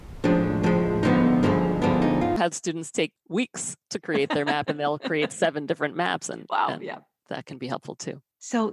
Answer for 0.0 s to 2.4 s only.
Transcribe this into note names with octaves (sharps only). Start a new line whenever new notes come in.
A2 F3 G#3 D4
A2 F3 G#3
G2 D3 F3 G#3 B3 D#4
G2 D3 F3 G#3 B3
G2 D3 F3 G#3 B3 D4
D#4
F4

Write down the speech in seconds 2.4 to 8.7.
had students take weeks to create their map and they'll create seven different maps and wow and yeah. that can be helpful too. So